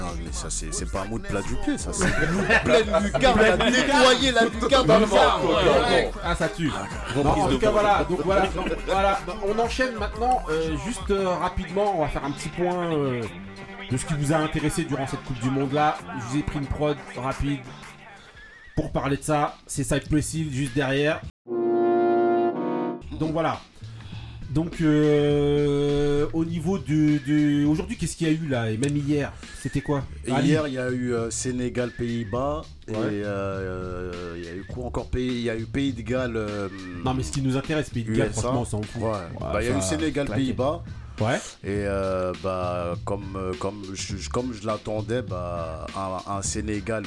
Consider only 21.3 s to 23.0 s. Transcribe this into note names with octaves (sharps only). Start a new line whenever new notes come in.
A#2 D3 B3 F4
D3 E3 F#3 B3 D#4 F4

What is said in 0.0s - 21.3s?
mais ça c'est c'est pas un mot de plat du pied, ça c'est pleine lucarne, elle a nettoyé la lucarne dans le. Ah ça tue. Non, en tout cas voilà, donc voilà, donc, voilà, donc, on enchaîne maintenant. euh, juste euh, rapidement, on va faire un petit point euh, de ce qui vous a intéressé durant cette Coupe du Monde là. Je vous ai pris une prod rapide pour parler de ça. C'est Cypress juste derrière.